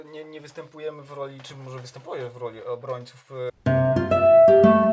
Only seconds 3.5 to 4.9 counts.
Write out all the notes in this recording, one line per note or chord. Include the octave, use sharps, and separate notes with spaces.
C3
F4
E5
G4
A3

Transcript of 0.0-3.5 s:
nie, nie występujemy w roli, czy może występujesz w roli obrońców